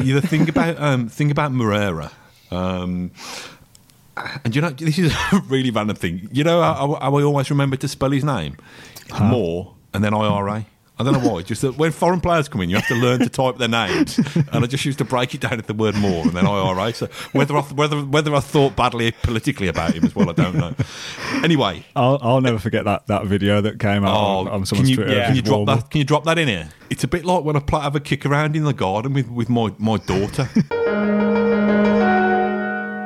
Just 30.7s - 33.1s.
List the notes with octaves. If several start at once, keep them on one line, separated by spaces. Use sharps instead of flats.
A#4
G#3
G#3
A#4
A#4
G#3
G#3
A#4
F#4
F#4
G#3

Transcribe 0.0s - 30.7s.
You think about um, think about Moreira. Um, and you know, this is a really random thing. You know how, how I always remember to spell his name? More and then IRA. I don't know why. Just that when foreign players come in, you have to learn to type their names, and I just used to break it down at the word more and then IRA. So whether I, whether whether I thought badly politically about him as well, I don't know. Anyway, I'll, I'll never forget that, that video that came out Oh, on, on can someone's you, Twitter. yeah. can you drop that? Can you drop that in here? It's a bit like when I play, have a kick around in the garden with, with my, my daughter,